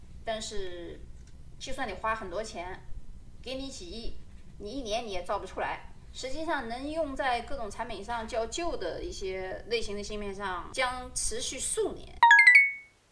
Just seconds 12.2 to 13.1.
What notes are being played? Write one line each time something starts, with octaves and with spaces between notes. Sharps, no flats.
A#5
G#6
C7
B6
C#7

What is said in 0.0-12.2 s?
但是就算你花很多钱，给你几亿，你一年你也造不出来。实际上，能用在各种产品上较旧的一些类型的芯片上，将持续数年。